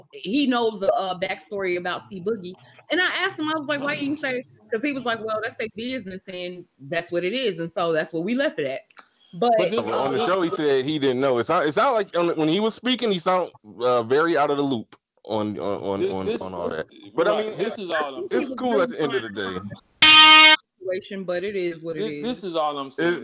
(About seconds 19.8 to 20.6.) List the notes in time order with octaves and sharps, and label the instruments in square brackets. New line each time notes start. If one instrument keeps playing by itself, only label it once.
[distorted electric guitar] D#4